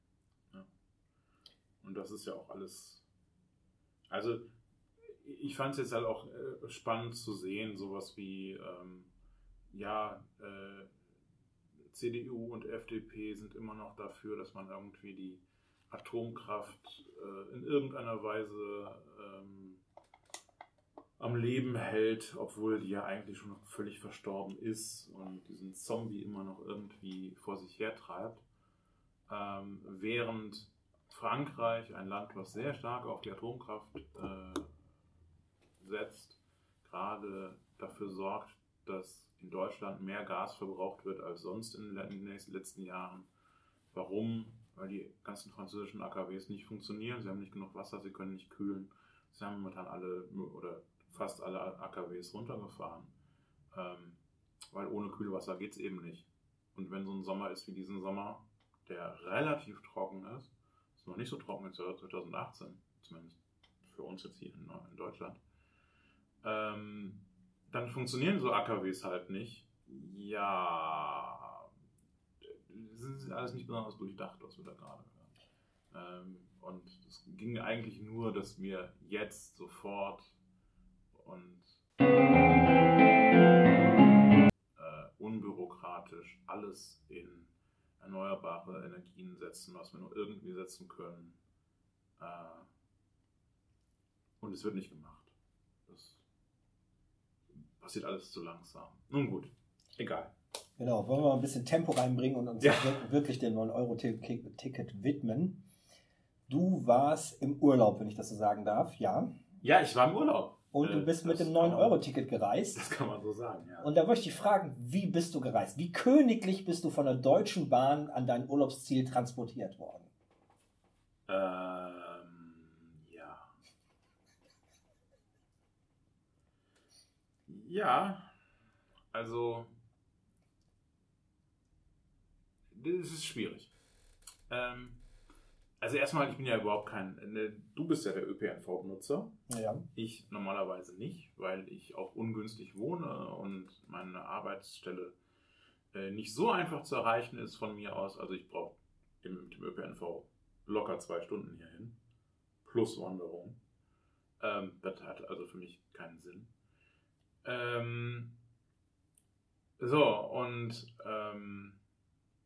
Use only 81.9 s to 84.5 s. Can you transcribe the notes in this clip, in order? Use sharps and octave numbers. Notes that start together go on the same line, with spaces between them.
C#3 B3
C4
E2 C4
C4
E3 C4
A3 C4
F3 B3
A2 C4
C#3 G#3 C#4
A2 D3 D4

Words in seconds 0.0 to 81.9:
ja. Und das ist ja auch alles. Also, ich fand es jetzt halt auch äh, spannend zu sehen, sowas wie, ähm, ja, äh, CDU und FDP sind immer noch dafür, dass man irgendwie die Atomkraft äh, in irgendeiner Weise ähm, am Leben hält, obwohl die ja eigentlich schon völlig verstorben ist und diesen Zombie immer noch irgendwie vor sich hertreibt. Ähm, während Frankreich, ein Land, was sehr stark auf die Atomkraft äh, setzt, gerade dafür sorgt, dass in Deutschland mehr Gas verbraucht wird als sonst in den letzten Jahren. Warum? Weil die ganzen französischen AKWs nicht funktionieren. Sie haben nicht genug Wasser, sie können nicht kühlen. Sie haben momentan alle oder fast alle AKWs runtergefahren. Ähm, weil ohne Kühlwasser geht es eben nicht. Und wenn so ein Sommer ist wie diesen Sommer, der relativ trocken ist, ist noch nicht so trocken wie 2018, zumindest für uns jetzt hier in, Deutschland, ähm, dann funktionieren so AKWs halt nicht. Ja, das ist alles nicht besonders durchdacht, was wir da gerade hören. Ähm, und es ging eigentlich nur, dass wir jetzt sofort und